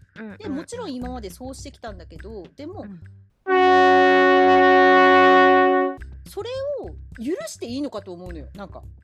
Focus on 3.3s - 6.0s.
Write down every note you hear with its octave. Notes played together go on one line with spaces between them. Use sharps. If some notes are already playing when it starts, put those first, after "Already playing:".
C#4 F#4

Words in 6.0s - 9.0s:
それを許していいのかと思うのよなんか、